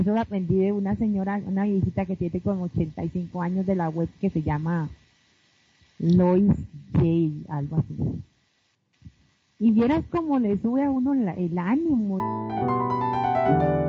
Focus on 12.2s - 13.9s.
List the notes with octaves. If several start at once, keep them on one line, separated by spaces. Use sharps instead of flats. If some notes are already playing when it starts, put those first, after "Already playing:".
Already playing: A2 G3 A5 B5
G5
B2 G3 F#5
C6
B5
B5
A5
G5
F#5
E5
E2 D3 G3 F#5
D5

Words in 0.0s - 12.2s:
eso lo aprendí de una señora, una viejita que tiene como 85 años de la web que se llama Lois J, algo así. Y vieras cómo le sube a uno el ánimo